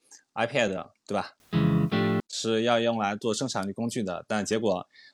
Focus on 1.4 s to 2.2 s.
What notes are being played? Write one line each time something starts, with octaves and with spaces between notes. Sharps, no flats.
F2 C#3 E3 G#3
A2 F3 A3 D4 G4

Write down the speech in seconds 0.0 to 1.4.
iPad，对吧？